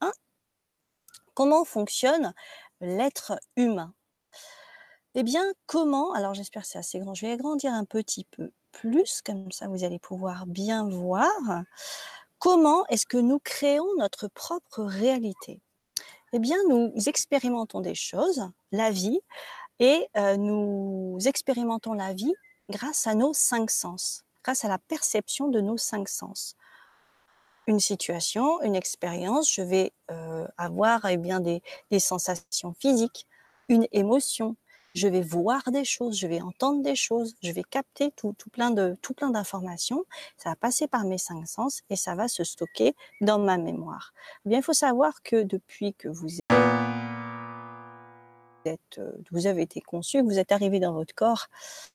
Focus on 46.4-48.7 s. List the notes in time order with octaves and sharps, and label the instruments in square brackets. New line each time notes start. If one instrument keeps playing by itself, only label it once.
[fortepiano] A#2 B3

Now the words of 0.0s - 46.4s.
un, comment fonctionne l'être humain? Eh bien, comment Alors, j'espère que c'est assez grand. Je vais agrandir un petit peu plus, comme ça vous allez pouvoir bien voir. Comment est-ce que nous créons notre propre réalité? Eh bien, nous expérimentons des choses, la vie, et euh, nous expérimentons la vie grâce à nos cinq sens, grâce à la perception de nos cinq sens. Une situation, une expérience, je vais euh, avoir eh bien des, des sensations physiques, une émotion, je vais voir des choses, je vais entendre des choses, je vais capter tout, tout plein de tout plein d'informations. Ça va passer par mes cinq sens et ça va se stocker dans ma mémoire. Eh bien, il faut savoir que depuis que vous